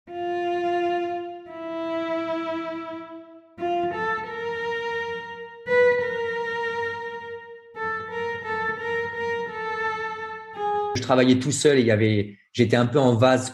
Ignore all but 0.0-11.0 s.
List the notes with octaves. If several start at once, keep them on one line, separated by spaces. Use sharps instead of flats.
F4
E4
F4
A4
A#4
B4
A#4
A4
A#4
A4
A#4
A#4
A4
G#4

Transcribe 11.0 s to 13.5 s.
je travaillais tout seul et il y avait, j'étais un peu en vase